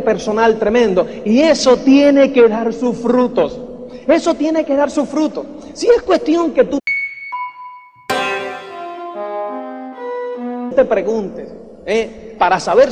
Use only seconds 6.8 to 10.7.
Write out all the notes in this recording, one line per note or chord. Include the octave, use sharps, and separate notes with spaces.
C#7
B5
G3 C4 B4 F#5
F4
G#3
C4
B4
B3